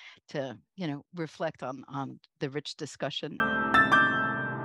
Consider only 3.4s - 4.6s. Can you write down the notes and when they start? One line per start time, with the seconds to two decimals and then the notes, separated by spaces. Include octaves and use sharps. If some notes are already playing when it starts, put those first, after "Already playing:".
Already playing: C2 C3 A3 C4 D6 E6 G6
3.74 E6 A6
3.92 D6 G6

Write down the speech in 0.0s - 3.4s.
to you know, reflect on on the rich discussion.